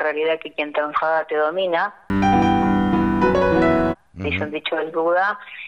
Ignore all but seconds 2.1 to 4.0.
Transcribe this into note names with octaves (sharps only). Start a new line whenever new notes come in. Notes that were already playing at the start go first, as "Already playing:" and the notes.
Already playing: G2
G5
E3 B3
G5
G2
E3 B3
F#2 B4
C#5
B4
E3 B3
E5